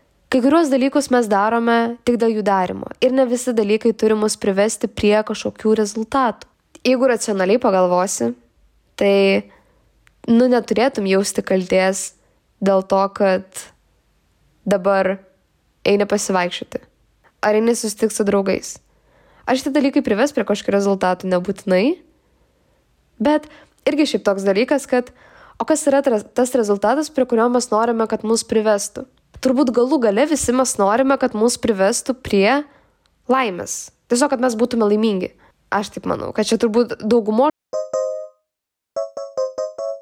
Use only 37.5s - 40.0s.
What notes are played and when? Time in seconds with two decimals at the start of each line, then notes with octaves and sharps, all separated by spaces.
37.73 C5 D#5
37.93 C5 D#5
38.96 C#5 E5
39.17 C#5 E5
39.37 C5 D#5
39.58 C5 D#5
39.78 C#5 E5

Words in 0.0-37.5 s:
kai kuriuos dalykus mes darome tik dėl jų darimo. Ir ne visi dalykai turi mus privesti prie kažkokių rezultatų. Jeigu racionaliai pagalvosi, tai, nu, neturėtum jausti kalties dėl to, kad dabar eini pasivaikščioti. Ar eini susitikti su draugais. Ar šitie dalykai prives prie kažkokio rezultatų nebūtinai, bet irgi šiaip toks dalykas, kad o kas yra tas rezultatas, prie kurio mes norime, kad mus privestų. Turbūt galų gale visi mes norime, kad mus privestų prie laimės. Tiesiog, kad mes būtume laimingi. Aš taip manau, kad čia turbūt daugumo